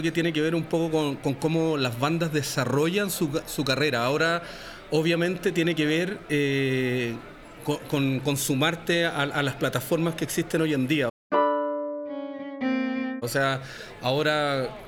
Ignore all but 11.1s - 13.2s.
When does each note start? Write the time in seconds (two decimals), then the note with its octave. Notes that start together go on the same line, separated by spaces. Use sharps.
11.32 D4 A4 B5
12.08 C#4
12.61 A#3 C4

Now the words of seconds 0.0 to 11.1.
que tiene que ver un poco con, cómo las bandas desarrollan su, carrera. Ahora, obviamente, tiene que ver eh, con, sumarte a, a, las plataformas que existen hoy en día.